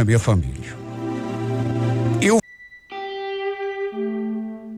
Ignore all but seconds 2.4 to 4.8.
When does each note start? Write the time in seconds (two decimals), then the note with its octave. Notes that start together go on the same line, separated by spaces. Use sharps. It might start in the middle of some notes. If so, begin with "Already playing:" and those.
2.43 B6
2.92 G4
3.62 B6
3.92 A3